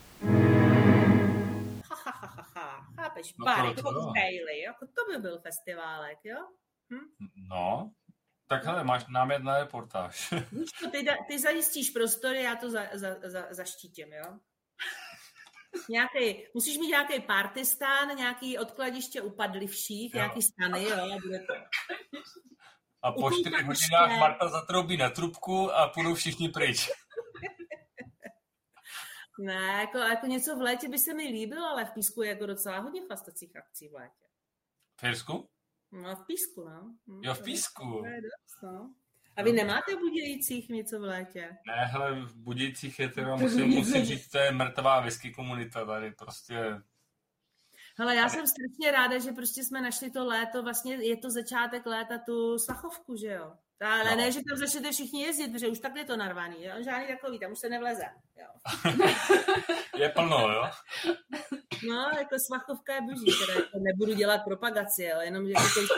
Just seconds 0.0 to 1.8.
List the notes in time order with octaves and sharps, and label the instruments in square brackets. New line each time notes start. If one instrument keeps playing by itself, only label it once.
[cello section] G#2 B2 D#3 G#3 E4 G#4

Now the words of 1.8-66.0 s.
Ha, ha, ha, ha, ha. Chápeš? No, Bar, koktejly, jako to by byl festiválek, jo? Hm? No, tak hele, máš námět na reportáž. Víš ty, ty zajistíš prostory, já to za, za, za, zaštítím, jo? nějaký, musíš mít nějaký partystán, nějaký odkladiště upadlivších, jo. nějaký stany, jo, a bude to. A po čtyři hodinách Marta zatroubí na trubku a půjdou všichni pryč. ne, jako, jako něco v létě by se mi líbilo, ale v Písku je jako docela hodně chlastacích akcí v létě. V Písku? No, v Písku, no. Hm, jo, v Písku. To je dost, no. A vy nemáte v Budějcích něco v létě? Ne, hele, v Budějcích je teda, musím, musím říct, to je mrtvá whisky komunita tady, prostě Hele, já jsem strašně ráda, že prostě jsme našli to léto, vlastně je to začátek léta, tu Svachovku, že jo? Ale no. ne, že tam začnete všichni jezdit, protože už tak je to narvaný, jo? žádný takový, tam už se nevleze. Jo. je plno, jo? No, jako Svachovka je boží, teda jako nebudu dělat propagaci, ale jenom že,